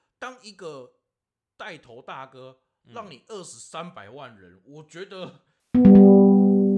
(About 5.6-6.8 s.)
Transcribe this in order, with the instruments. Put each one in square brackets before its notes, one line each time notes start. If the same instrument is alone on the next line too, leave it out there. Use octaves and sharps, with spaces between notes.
[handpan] B3
G3
G3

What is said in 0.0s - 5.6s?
当一个带头大哥让你饿死三百万人，我觉得。